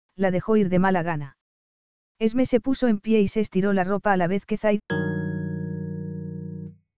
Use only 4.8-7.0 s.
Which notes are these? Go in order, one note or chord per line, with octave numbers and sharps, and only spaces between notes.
G2 D#3 F#3 A#4 G#6